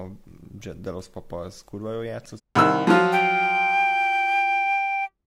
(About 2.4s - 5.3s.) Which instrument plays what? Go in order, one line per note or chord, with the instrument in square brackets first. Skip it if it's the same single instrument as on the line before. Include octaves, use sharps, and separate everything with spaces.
[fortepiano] C2 D#3 E6
F3 F#3 F4
[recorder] G5